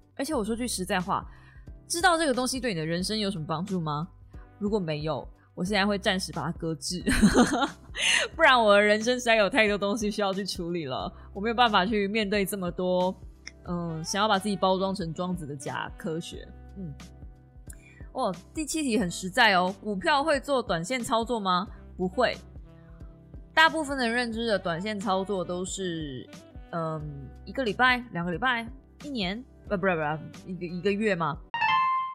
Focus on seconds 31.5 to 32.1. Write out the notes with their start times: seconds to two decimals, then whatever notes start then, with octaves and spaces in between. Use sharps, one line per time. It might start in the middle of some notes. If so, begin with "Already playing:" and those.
31.54 A#5
31.61 A5
31.68 C6